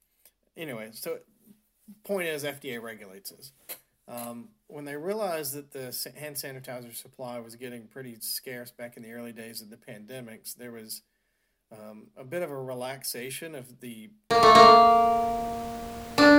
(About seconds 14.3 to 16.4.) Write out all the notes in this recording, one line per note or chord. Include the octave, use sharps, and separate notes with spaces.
A#3
A3
A#3
D4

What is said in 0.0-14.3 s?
Anyway, so point is FDA regulates this. Um, when they realized that the hand sanitizer supply was getting pretty scarce back in the early days of the pandemics, there was um, a bit of a relaxation of the